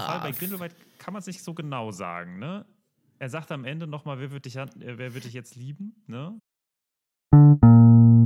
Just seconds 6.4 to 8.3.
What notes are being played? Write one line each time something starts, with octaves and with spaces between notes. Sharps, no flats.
D3
A#2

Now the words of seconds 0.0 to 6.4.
Fall. Bei Grindelwald kann man es nicht so genau sagen, ne? Er sagt am Ende nochmal, wer wird dich, äh, wer wird dich jetzt lieben, ne?